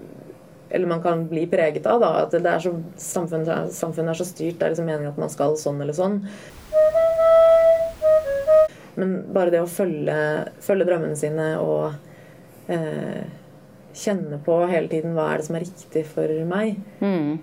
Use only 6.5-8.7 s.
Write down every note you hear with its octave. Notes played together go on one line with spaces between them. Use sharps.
D#5
E5
E5
D#5
C#5
D#5